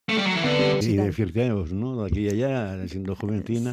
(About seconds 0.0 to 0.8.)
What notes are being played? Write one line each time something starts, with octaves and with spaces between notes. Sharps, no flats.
A3
G3
F#3
E3
D3 B3
G3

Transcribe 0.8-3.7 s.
de, y de tal. flirteos, ¿no? De aquí y allá, siendo jovencina.